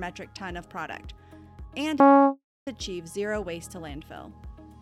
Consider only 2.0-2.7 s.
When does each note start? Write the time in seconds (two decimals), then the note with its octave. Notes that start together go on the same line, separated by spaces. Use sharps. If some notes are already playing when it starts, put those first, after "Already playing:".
Already playing: C#4